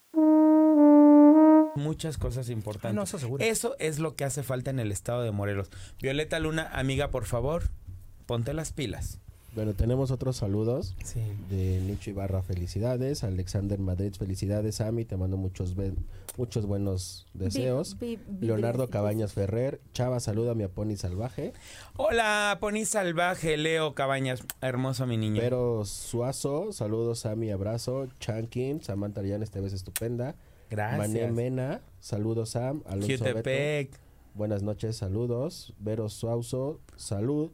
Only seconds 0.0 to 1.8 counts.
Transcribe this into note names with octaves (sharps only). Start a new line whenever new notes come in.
D#4
D4
D#4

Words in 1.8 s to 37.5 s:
muchas cosas importantes. No, eso seguro. Eso es lo que hace falta en el estado de Morelos. Violeta Luna, amiga, por favor, ponte las pilas. Bueno, tenemos otros saludos Sí. de Nicho Ibarra, felicidades. Alexander Madrid, felicidades. Sammy, te mando muchos, muchos buenos deseos. Leonardo Cabañas Ferrer, Chava, saluda a mi Pony Salvaje. Hola, Pony Salvaje, Leo Cabañas, hermoso mi niño. Pero Suazo, saludos Sammy, abrazo. Chankin, Samantha Llanes, te ves estupenda. Gracias. Mané Mena, saludos Sam. Alonso Beto, buenas noches, saludos. Vero Suazo, salud.